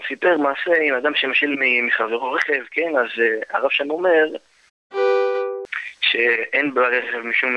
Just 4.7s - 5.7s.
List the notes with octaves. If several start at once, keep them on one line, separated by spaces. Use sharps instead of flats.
G4 B4